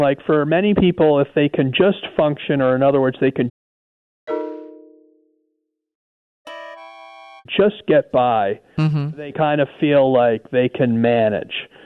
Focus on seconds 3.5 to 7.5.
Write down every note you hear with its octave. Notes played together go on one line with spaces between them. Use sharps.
D#4 F4 A4 A#4 D#5
E4 D5 D#5
G5 C#6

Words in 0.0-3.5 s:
Like for many people, if they can just function, or in other words, they can